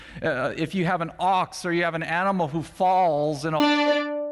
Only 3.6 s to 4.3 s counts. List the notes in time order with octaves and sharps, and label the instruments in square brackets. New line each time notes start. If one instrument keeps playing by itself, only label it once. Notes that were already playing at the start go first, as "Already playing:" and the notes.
Already playing: [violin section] D4 D5